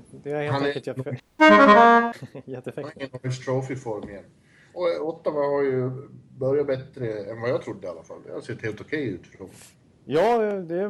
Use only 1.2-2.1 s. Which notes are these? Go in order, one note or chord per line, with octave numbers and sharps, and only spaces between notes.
D#4
G#3
C#4
G#3
A#3